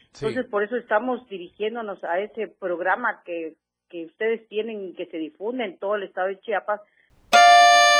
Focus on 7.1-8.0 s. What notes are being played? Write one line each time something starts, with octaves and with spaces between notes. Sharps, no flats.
D5 F5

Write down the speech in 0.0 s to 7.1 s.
Sí. Entonces, por eso estamos dirigiéndonos a ese programa que, que ustedes tienen y que se difunde en todo el estado de Chiapas,